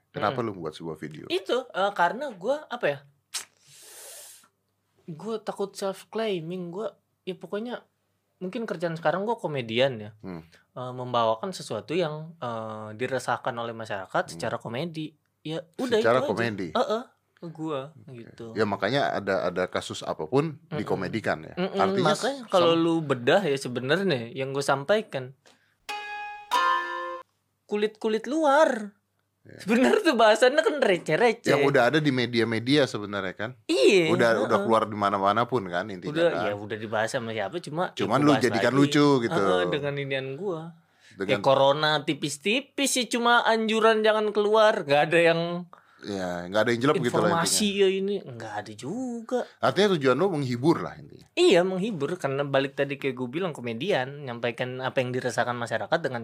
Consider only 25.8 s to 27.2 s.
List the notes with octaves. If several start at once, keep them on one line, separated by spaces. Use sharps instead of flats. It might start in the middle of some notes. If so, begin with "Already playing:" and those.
G#4
F4 C5 B5 D#6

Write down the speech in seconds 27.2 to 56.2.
kulit kulit luar Sebenarnya tuh bahasannya kan receh-receh. Yang udah ada di media-media sebenarnya kan. Iya. Udah heeh. udah keluar di mana-mana pun kan intinya udah kan. ya udah dibahas sama siapa cuma ya Cuman gua lu jadikan lagi. lucu gitu. Heeh, dengan inian gua. Ya Dengan corona tipis-tipis sih cuma anjuran jangan keluar, gak ada yang ya nggak ada yang jelek gitu lah informasi ya ini nggak ada juga. Artinya tujuan lu menghibur lah intinya. Iya menghibur karena balik tadi kayak gue bilang komedian nyampaikan apa yang dirasakan masyarakat dengan